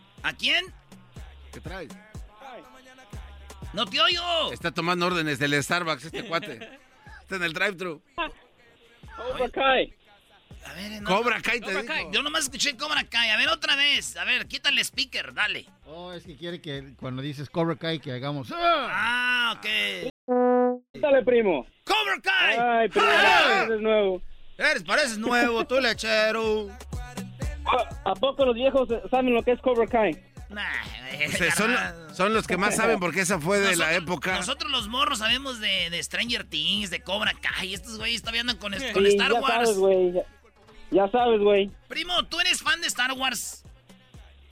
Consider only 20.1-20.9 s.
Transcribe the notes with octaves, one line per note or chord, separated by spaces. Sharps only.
B3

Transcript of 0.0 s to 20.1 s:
¿A quién? ¿Qué traes? ¡No te oigo! Está tomando órdenes del Starbucks este cuate. Está en el drive-thru. Cobra Kai. A ver, Cobra Kai, te Cobra digo. Kai. Yo nomás escuché Cobra Kai. A ver, otra vez. A ver, quítale el speaker, dale. Oh, es que quiere que cuando dices Cobra Kai que hagamos. Ah, ok.